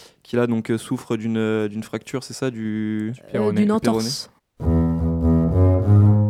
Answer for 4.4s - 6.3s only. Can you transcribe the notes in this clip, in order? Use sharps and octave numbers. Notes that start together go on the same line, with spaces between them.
E2
E2
F#2
G#2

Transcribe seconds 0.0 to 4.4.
qui là donc euh, souffre d'une euh, fracture, c'est ça du, Euh. D'une entorse.